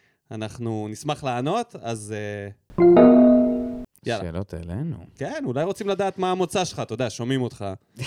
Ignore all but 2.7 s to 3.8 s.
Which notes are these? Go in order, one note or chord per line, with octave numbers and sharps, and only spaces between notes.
F3 F4 F5
B3 F#4 G#4 A#4 D#5 E5